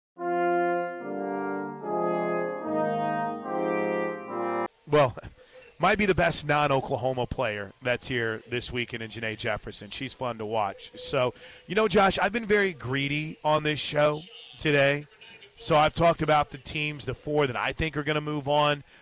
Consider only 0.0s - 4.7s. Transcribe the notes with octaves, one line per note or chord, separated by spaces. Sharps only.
F3 C4 F4
D3 G3 A#3
C3 F3 G#3 D4 G#4
G#2 D#3 A#3 D#4
G#2 F3 C4 G4
A#2 G3 C4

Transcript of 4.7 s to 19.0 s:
well, might be the best non-Oklahoma player that's here this weekend in Janae Jefferson. She's fun to watch. So, you know, Josh, I've been very greedy on this show today. So I've talked about the teams, the four that I think are going to move on